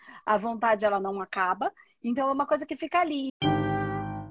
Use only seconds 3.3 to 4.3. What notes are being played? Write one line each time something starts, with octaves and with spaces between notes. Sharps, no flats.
G#1 D3 D#4 G4 G5 G7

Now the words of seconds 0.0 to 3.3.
a vontade ela não acaba. Então é uma coisa que fica ali.